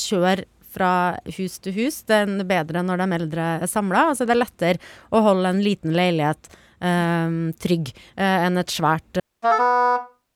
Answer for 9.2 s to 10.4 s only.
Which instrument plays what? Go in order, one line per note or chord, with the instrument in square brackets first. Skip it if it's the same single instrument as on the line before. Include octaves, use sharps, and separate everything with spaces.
[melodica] A#3
A4
B3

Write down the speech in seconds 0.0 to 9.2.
kjøre fra hus til hus. Det er bedre når de eldre er samla. Altså det er lettere å holde en liten leilighet eh, trygg eh, enn et svært